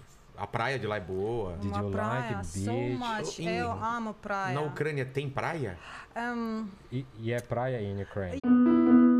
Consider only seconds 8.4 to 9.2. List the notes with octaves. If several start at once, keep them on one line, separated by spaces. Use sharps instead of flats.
B3
E4
B3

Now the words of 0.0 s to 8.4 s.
A praia de lá é boa. Did you praia, like so beach? much. Em- Eu amo praia. Na Ucrânia tem praia? Um, E, e é praia em Ukraine?